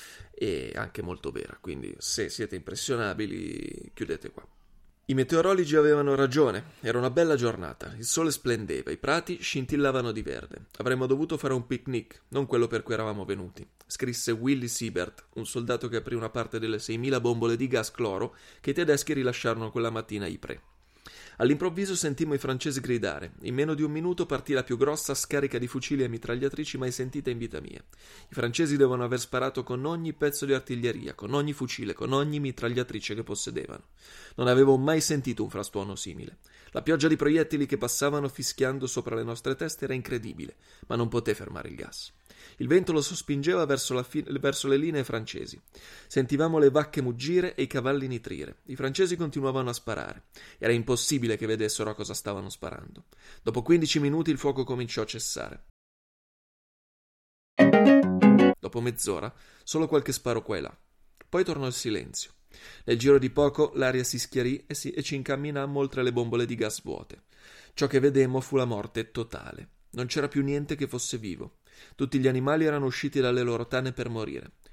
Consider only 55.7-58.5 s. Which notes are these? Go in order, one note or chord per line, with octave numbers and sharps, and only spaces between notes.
D#2 A#2 G3 C#4 D#5
G#3 A3 G#4 A#4 D#5 G5
C#4 C#5 D#5
F#2
G#2 C3 G#3 B3
G2 B3 C#4 F#4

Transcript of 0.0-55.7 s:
e anche molto vera, quindi se siete impressionabili chiudete qua. I meteorologi avevano ragione, era una bella giornata, il sole splendeva, i prati scintillavano di verde. Avremmo dovuto fare un picnic, non quello per cui eravamo venuti, scrisse Willy Siebert, un soldato che aprì una parte delle 6.000 bombole di gas cloro che i tedeschi rilasciarono quella mattina a Ypres. All'improvviso sentimmo i francesi gridare. In meno di un minuto partì la più grossa scarica di fucili e mitragliatrici mai sentita in vita mia. I francesi devono aver sparato con ogni pezzo di artiglieria, con ogni fucile, con ogni mitragliatrice che possedevano. Non avevo mai sentito un frastuono simile. La pioggia di proiettili che passavano fischiando sopra le nostre teste era incredibile, ma non poté fermare il gas. Il vento lo sospingeva verso, fi- verso, le linee francesi. Sentivamo le vacche muggire e i cavalli nitrire. I francesi continuavano a sparare. Era impossibile che vedessero a cosa stavano sparando. Dopo quindici minuti il fuoco cominciò a cessare.